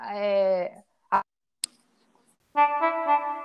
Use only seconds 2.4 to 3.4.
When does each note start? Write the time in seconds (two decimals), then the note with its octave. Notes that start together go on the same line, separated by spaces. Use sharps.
2.57 D4
2.81 E4
3.07 D4